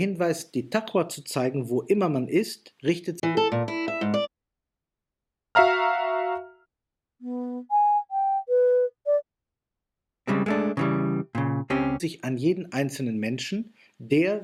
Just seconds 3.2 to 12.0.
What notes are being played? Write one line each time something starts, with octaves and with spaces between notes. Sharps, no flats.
E3
A4
A#2
E4
E5
G#2
D5
F#4 E5 F5 A#5 F6
B3
G#5
G5
B4
D5
C#3 G3 G#3 C4
G#3 A3 D4
C#3 E3 G3
A#2 C#3
C#2 C4 C#4 G4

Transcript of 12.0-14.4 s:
sich an jeden einzelnen Menschen, der